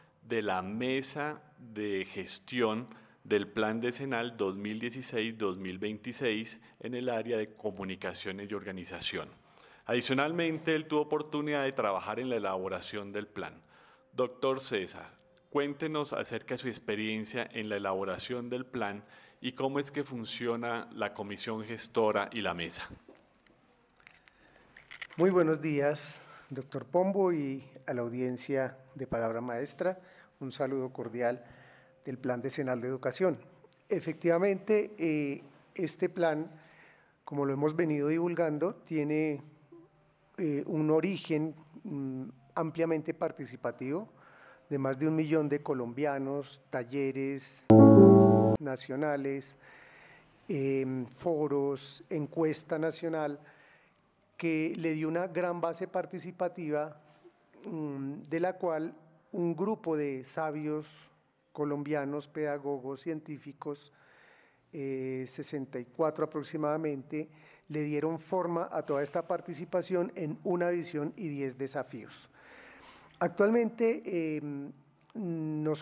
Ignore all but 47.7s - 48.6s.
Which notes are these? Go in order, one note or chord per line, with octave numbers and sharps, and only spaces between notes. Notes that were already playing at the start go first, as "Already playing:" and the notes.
Already playing: A2 E4
C#4
G3